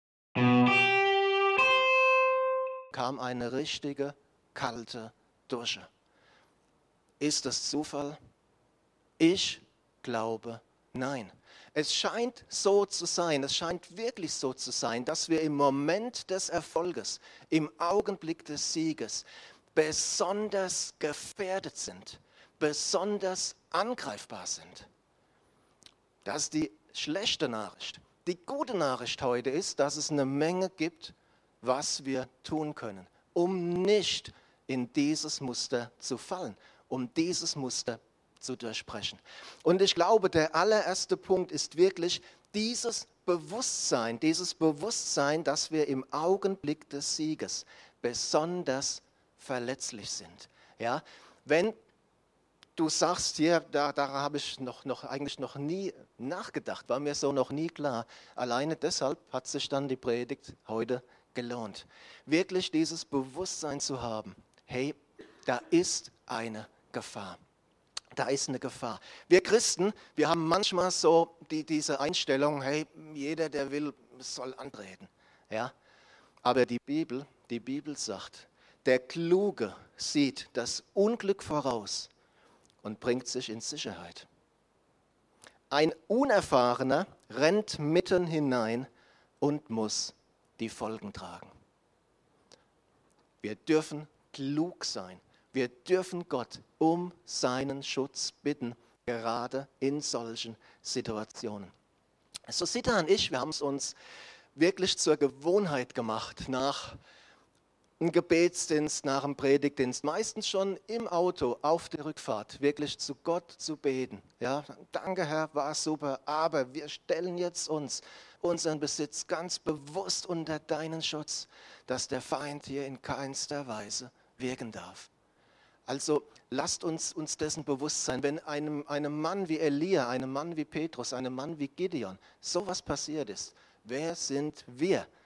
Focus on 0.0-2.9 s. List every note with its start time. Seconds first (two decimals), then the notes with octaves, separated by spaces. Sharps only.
0.37 B2
0.67 G4
1.58 C5